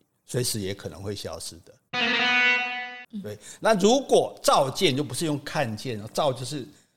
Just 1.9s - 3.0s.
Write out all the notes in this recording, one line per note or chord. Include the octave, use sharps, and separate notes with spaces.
B3
A#3
B3
A#3
B3